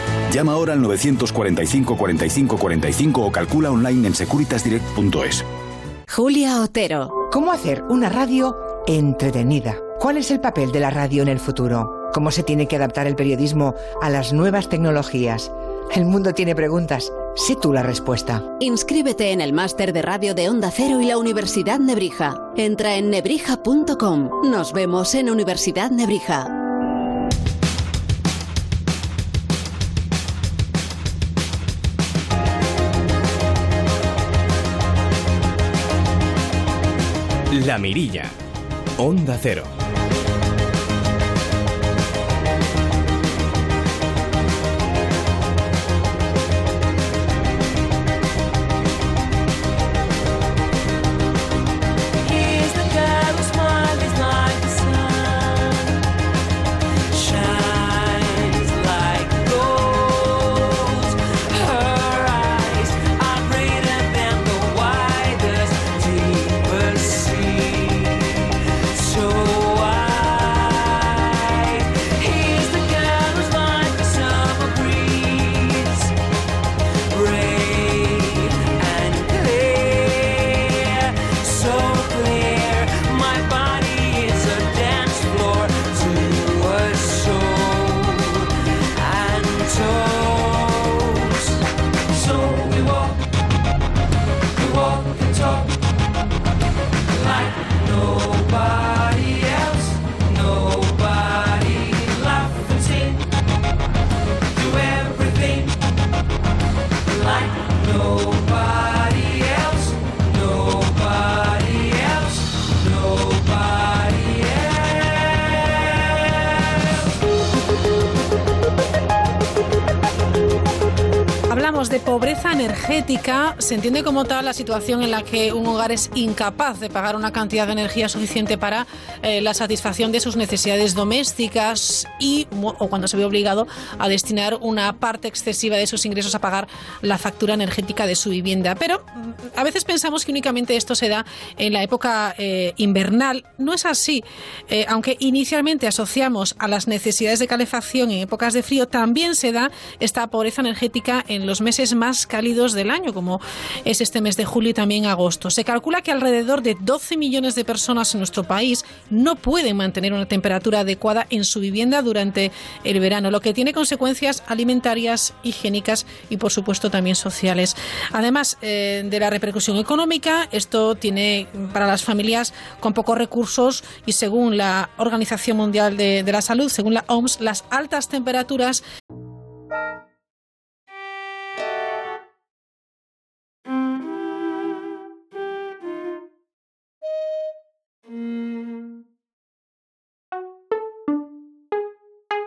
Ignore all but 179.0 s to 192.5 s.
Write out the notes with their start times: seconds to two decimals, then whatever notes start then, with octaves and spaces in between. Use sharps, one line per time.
179.10 B1
179.71 A#4 D#5 A5 E6
180.91 G4
181.57 F#4 A4 D#5 E5
183.66 C4
184.03 E4 G4
185.34 G4
185.83 D#4 F4
187.02 D#5
188.08 A#3
190.32 F#4
190.71 A4
191.08 D4
191.72 G#4
192.31 G#4